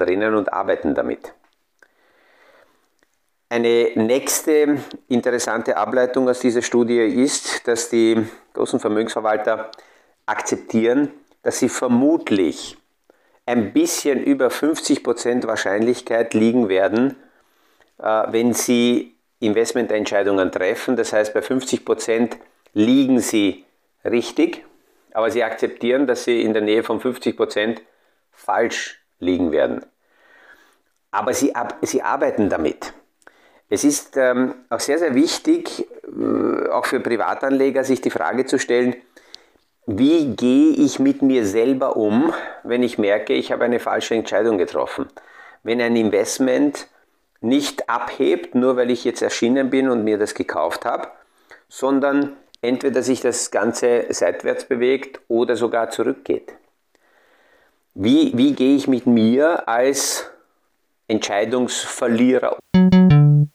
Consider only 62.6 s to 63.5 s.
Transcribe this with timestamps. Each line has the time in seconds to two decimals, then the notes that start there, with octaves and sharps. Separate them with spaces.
62.74 F#3
62.92 F#3
63.10 D3